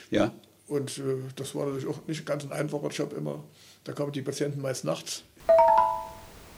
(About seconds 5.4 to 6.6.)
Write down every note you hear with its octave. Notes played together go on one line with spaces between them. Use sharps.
E5
A#5
A5
B5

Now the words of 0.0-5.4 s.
Ja. Und äh, das war natürlich auch nicht ganz ein einfacher Job immer. Da kommen die Patienten meist nachts.